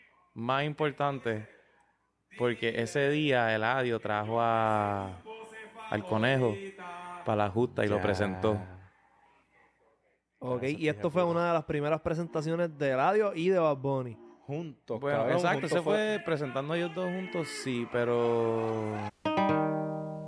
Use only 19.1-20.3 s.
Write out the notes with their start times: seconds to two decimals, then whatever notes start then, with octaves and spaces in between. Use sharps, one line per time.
19.25 D#4
19.37 G3
19.49 D#3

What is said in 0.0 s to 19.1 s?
más importantes porque ese día Eladio trajo a al conejo para la justa y lo presentó. Ok, y esto fue una de las primeras presentaciones de radio y de Bad Bunny. Juntos, Bueno, cabrón, exacto, juntos se fue presentando ellos dos juntos, sí, pero